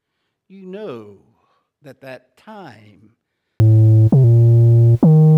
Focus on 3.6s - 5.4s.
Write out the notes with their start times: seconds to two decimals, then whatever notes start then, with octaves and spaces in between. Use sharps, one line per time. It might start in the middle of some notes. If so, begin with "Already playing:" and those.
Already playing: A2
4.12 C3
4.24 A#2
5.03 D#3